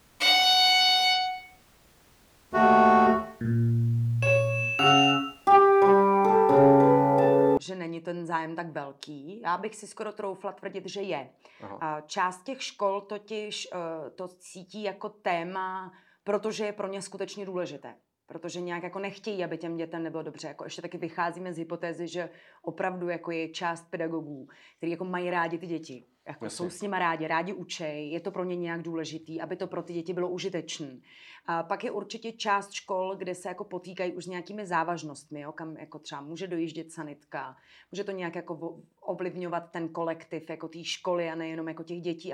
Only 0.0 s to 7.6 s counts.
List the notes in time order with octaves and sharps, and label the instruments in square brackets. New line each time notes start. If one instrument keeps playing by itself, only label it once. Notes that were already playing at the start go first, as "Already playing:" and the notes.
[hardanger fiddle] F#5
[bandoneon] D#2 A3 F#4
[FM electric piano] A#2
[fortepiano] C#5 [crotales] E7
[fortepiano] C#3 [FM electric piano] F#5 E6 [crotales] F7
[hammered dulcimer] G4
G3
A4
C#3
B4
A5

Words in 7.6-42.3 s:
že není ten zájem tak velký. Já bych si skoro troufla tvrdit, že je. Aha. Část těch škol totiž uh, to cítí jako téma, protože je pro ně skutečně důležité protože nějak jako nechtějí, aby těm dětem nebylo dobře. Jako ještě taky vycházíme z hypotézy, že opravdu jako je část pedagogů, kteří jako mají rádi ty děti jako jsou s nimi rádi, rádi učej, je to pro ně nějak důležitý, aby to pro ty děti bylo užitečné. A pak je určitě část škol, kde se jako potýkají už s nějakými závažnostmi, jo, kam jako třeba může dojíždět sanitka, může to nějak jako ovlivňovat ten kolektiv jako té školy a nejenom jako těch dětí